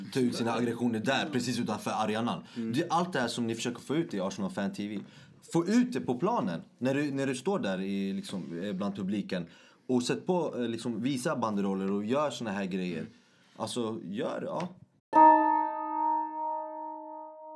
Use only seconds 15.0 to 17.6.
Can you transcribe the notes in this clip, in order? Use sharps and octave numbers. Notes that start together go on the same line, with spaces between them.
D#4 A5